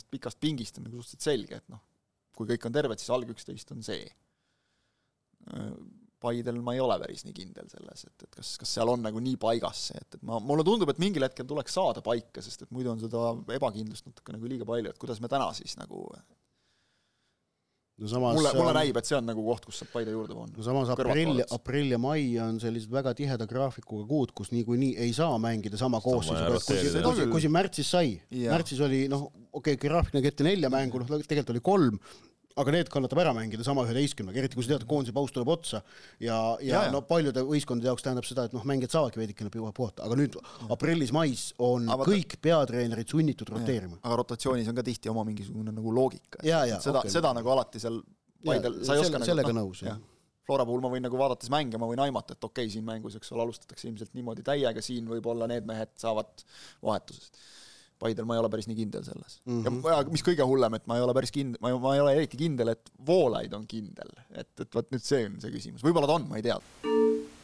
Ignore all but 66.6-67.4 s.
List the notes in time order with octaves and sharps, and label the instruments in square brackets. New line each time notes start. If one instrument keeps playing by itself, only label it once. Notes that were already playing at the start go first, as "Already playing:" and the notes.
[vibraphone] A#3 D4 A4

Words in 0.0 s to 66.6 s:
pikast pingist on nagu suhteliselt selge, et noh, kui kõik on terved, siis alg üksteist on see Paidel ma ei ole päris nii kindel selles, et, et kas, kas seal on nagu nii paigas see, et, et ma, mulle tundub, et mingil hetkel tuleks saada paika, sest et muidu on seda ebakindlust natuke nagu liiga palju, et kuidas me täna siis nagu no samas mulle, mulle näib, et see on nagu koht, kus saab Paide juurde panna. no samas aprill, aprill ja mai on sellised väga tiheda graafikuga kuud, kus niikuinii ei saa mängida sama koosseisuga, et kui, kui, kui siin märtsis sai, märtsis oli noh, okei okay,, graafik nägi ette nelja mängu, noh tegelikult oli kolm, aga need kannatab ära mängida sama üheteistkümnega, eriti kui sa tead, et koondise paus tuleb otsa ja, ja, ja no paljude võistkondade jaoks tähendab seda, et noh, mängijad saavadki veidikene puhata, aga nüüd aprillis-mais on aga kõik peatreenerid sunnitud roteerima. aga rotatsioonis on ka tihti oma mingisugune nagu loogika. seda okay., seda nagu alati seal Paidel, sa ei oska nagu sellega no, nõus, jah Flora puhul ma võin nagu vaadates mänge, ma võin aimata, et okei okay,, siin mängus, eks ole, alustatakse ilmselt niimoodi täiega, siin võib-olla need mehed saavad vahetusest Paidel ma ei ole päris nii kindel selles mm. -hmm. ja mis kõige hullem, et ma ei ole päris kind-, ma, ma ei ole eriti kindel, et Voolaid on kindel. et, et vot nüüd see on see küsimus, võib-olla ta on, ma ei tea